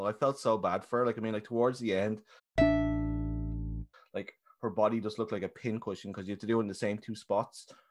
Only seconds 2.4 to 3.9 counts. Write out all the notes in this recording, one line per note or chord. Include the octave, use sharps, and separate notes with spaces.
A1 D4 E5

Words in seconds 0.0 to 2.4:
I felt so bad for her. Like I mean, like towards the end,